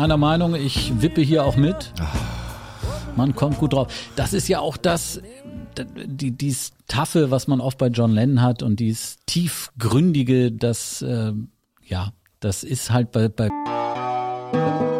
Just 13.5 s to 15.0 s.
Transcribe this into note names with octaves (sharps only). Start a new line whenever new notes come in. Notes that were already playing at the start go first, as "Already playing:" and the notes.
Already playing: D4
A#2
B2
D#3 B3
D4
B3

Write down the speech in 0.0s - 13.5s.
einer Meinung, ich wippe hier auch mit. Man kommt gut drauf. Das ist ja auch das, die, dies Taffe, was man oft bei John Lennon hat und dies tiefgründige, das, äh, ja, das ist halt bei, bei